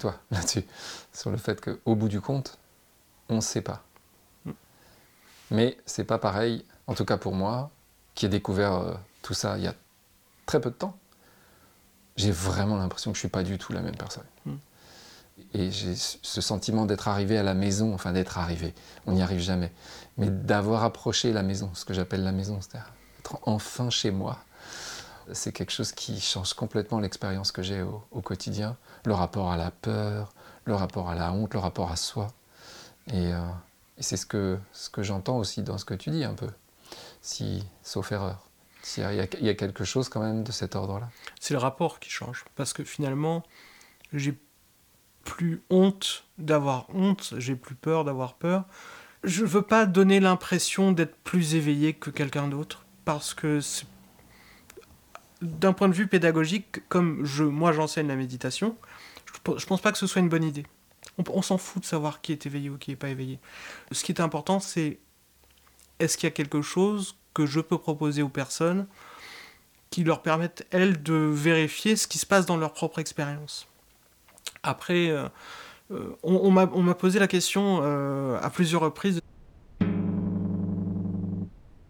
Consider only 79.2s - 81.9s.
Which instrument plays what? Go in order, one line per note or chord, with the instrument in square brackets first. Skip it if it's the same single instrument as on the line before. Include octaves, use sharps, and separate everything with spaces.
[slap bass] G2 F3 G#3